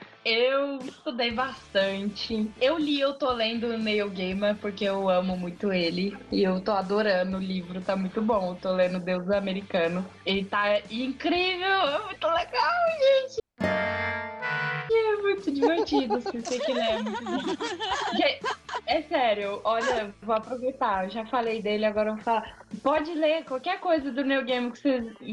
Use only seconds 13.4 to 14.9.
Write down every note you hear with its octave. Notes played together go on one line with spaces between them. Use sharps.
F#2 A3 A#3 D#5 F5 A6
D3 D#3 B4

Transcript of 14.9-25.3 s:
É muito divertido. Se você que lê, é sério, olha, vou aproveitar. Eu já falei dele, agora eu vou falar. Pode ler qualquer coisa do New Game que vocês